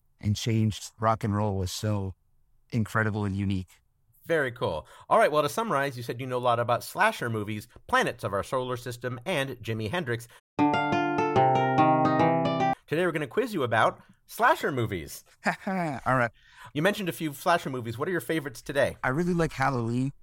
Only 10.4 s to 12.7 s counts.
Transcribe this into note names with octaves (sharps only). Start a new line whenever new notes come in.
D3
F5
F4
A4
C3
A#4
D#3
D#4
E3
D5
G4